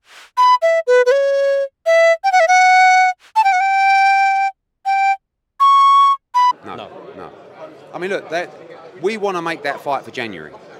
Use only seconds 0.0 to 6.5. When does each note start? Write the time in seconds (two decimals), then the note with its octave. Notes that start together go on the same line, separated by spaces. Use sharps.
0.37 B5
0.62 E5
0.87 B4
1.06 B4
1.11 C#5
1.86 E5
2.24 G5
2.32 F#5
2.40 E5
2.48 F#5
3.36 A5
3.44 G5
3.53 F#5
3.60 G5
4.86 G5
5.60 C#6
6.35 B5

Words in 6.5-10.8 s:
No, no. No. I mean, look, that we want to make that fight for January,